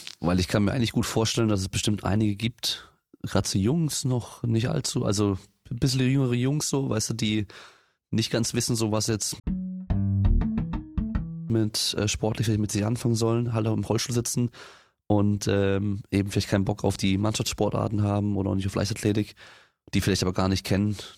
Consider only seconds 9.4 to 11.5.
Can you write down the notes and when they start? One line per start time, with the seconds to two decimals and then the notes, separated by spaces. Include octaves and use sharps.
9.47 F#3
9.90 G2
10.25 D#1
10.41 A3
10.58 E3
10.73 D#4
10.97 A3
11.15 E3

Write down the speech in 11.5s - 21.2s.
mit äh, sportlich mit sich anfangen sollen, halt im Rollstuhl sitzen und ähm, eben vielleicht keinen Bock auf die Mannschaftssportarten haben oder auch nicht auf Leichtathletik, die vielleicht aber gar nicht kennen